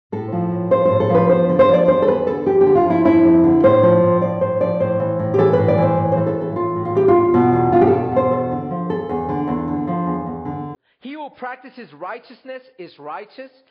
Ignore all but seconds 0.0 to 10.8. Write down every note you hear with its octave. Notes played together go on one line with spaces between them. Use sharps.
A2 A4
F3
A2
F3 C5
A2 C5
A4
F3
B4
E2 C5
D3
C5
F3
D5
E2 C5
A4
E2 B4
D3 A4
F2 G4
G4
D3
F4
F3 E4
F2 E4
F2
D3
A2 C5
F3
A2
F3 D5
A2 C5
F3 D5
A2 C5
E3
A2
G4
E3 A4
A2 B4
D5
E3 C5
A2
C5
E3
A4
A2
A4
E3 F4
A2
F4
E3 G4
F4
E2
B2
E2
B2 F4
G4
E2 A4
B2 C5
E2 A4
D3
F3
E2 A4
E2
D3
E2
D3
F3
E2
E2
D3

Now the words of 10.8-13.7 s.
He who practices righteousness is righteous,